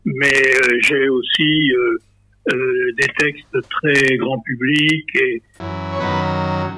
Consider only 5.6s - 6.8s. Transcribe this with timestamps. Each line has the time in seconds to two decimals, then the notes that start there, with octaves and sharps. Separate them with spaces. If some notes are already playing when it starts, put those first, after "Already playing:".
Already playing: F#2 E3
5.93 C#5
6.00 F#2 D#3 F#3 B3 B4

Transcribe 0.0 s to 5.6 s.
Mais euh, j'ai aussi des textes très grand public et,